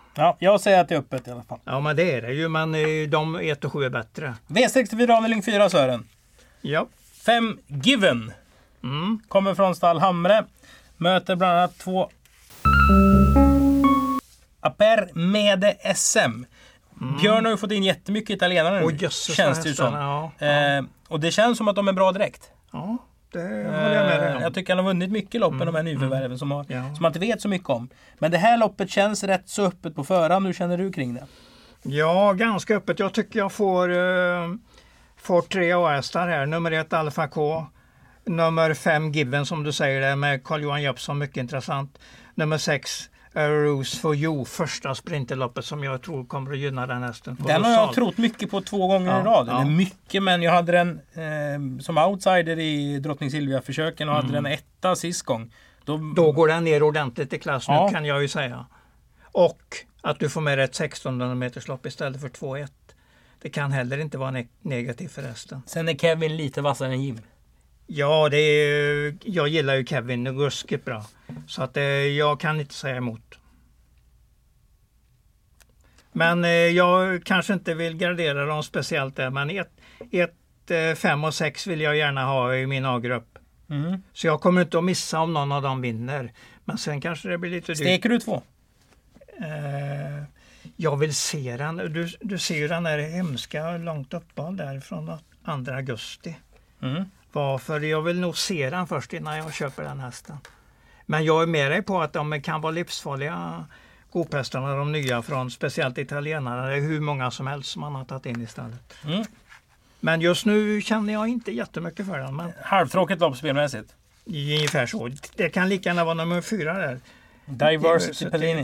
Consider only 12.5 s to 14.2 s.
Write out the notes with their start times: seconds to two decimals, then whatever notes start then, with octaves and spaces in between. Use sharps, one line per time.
12.65 C#2 E6
12.73 F6
12.80 E6
12.89 G3
13.13 C#2
13.36 C#4
13.60 C#4
13.84 C4 C#6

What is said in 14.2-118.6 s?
Aper Mede SM. Mm. Björn har ju fått in jättemycket italienare nu. Oh, känns det ju som. Ja, ja. Eh, och det känns som att de är bra direkt. Ja, det håller jag med dig om. Jag tycker han har vunnit mycket lopp mm. de här nyförvärven mm. som, har, ja. som man inte vet så mycket om. Men det här loppet känns rätt så öppet på förhand. Hur känner du kring det? Ja, ganska öppet. Jag tycker jag får, uh, får tre A-hästar här. Nummer ett Alfa K. Nummer fem Given som du säger där med Carl-Johan Jeppsson, mycket intressant. Nummer sex Rose for You, första sprinterloppet som jag tror kommer att gynna den hästen. Den har jag trott mycket på två gånger ja, i rad. Ja. mycket, men jag hade den eh, som outsider i Drottning Silvia-försöken och mm. hade den etta sist gång. Då, Då går den ner ordentligt i klass nu kan jag ju säga. Och att du får med ett 1600 meters lopp istället för 2-1. Det kan heller inte vara ne negativt för resten. Sen är Kevin lite vassare än Jim. Ja, det är, jag gillar ju Kevin ruskigt bra. Så att eh, jag kan inte säga emot. Men eh, jag kanske inte vill gradera dem speciellt där. Men 1, 5 eh, och 6 vill jag gärna ha i min A-grupp. Mm. Så jag kommer inte att missa om någon av dem vinner. Men sen kanske det blir lite dyrt. Steker du två? Eh, jag vill se den. Du, du ser ju den där hemska långt uppehåll där från 2 augusti. Mm. Varför? Jag vill nog se den först innan jag köper den hästen. Men jag är med dig på att de kan vara livsfarliga Gopestarna, de nya från speciellt italienarna. Det är hur många som helst som man har tagit in istället. Mm. Men just nu känner jag inte jättemycket för den. Men... Halvtråkigt lopp spelmässigt? Ungefär så. Det kan lika gärna vara nummer fyra där. Diversity Pellini.